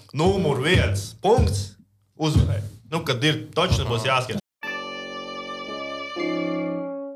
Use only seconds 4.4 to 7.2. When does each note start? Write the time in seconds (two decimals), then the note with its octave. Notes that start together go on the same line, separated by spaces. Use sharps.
4.63 F#1 D5 A5 D6
5.67 C#2 G#3
6.16 G#2 F3 C#4 C7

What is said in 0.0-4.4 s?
numur viens punkts uzvarēt. Nu, kad ir točni būs jāskrien.